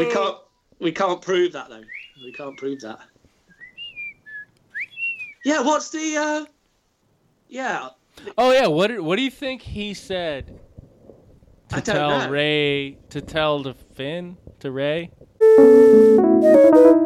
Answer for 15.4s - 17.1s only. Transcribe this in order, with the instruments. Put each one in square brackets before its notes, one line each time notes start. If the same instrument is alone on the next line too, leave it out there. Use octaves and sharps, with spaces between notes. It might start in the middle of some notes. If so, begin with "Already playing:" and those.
Already playing: [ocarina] A4
[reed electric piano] C#4
B3
A3
F#4
E4
[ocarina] D#5
[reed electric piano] D#4 [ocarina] C#5
[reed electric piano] E4
[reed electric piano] D#4 [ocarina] B4
[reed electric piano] E4